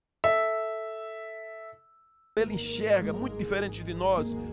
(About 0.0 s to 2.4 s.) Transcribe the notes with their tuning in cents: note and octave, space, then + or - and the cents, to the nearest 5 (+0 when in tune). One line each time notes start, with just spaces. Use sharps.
A4 +0 E5 -5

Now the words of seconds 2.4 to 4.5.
ele enxerga, muito diferente de nós,